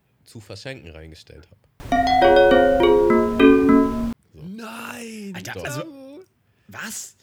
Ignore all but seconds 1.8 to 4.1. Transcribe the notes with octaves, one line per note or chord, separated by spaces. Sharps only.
C4 F5
F#5
F4 G#4 C#5
C#5
C4 C5
F4 G#4
A#3
C#4 F#4 A4
A#3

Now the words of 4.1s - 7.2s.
So. Nein! Alter, also, was?